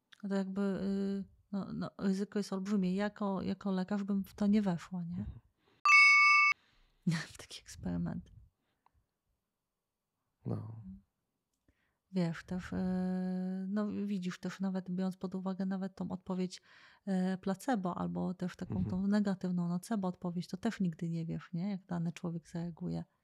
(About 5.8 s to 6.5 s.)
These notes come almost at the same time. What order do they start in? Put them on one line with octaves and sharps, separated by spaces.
D6 E7 C#7